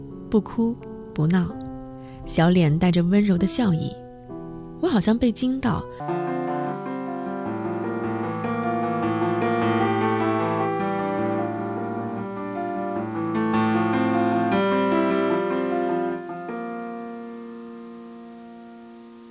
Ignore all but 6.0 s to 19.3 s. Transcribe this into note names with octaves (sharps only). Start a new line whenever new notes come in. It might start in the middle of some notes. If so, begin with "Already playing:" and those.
Already playing: D3
F3
C4
D3
G3
C4
F4
G3
A2
F3
A#3
A2
E3
A#3
F4
E3
A2
F3
A#3
A2
G4
A3
E4
E3
G4
G3
D4
A2
F4
G3
A#3
A#2
G3
D4
F4
G3
A2
E3
A3
A2
F3
C4
F4
F3
G3
C4
E4
G3
F3
C4
F4
F3
F4
F3
A#3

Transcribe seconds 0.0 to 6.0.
不哭，不闹，小脸带着温柔的笑意，我好像被惊到，